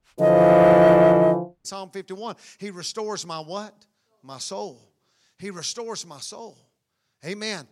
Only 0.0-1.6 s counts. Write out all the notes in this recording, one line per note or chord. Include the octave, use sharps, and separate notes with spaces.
D3 E3 F3 D#5